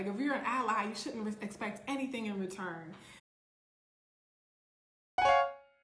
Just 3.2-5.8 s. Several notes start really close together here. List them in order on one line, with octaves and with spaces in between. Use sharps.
F#5 G#5 C#5 F5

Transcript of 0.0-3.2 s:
Like if you're an ally, you shouldn't expect anything in return.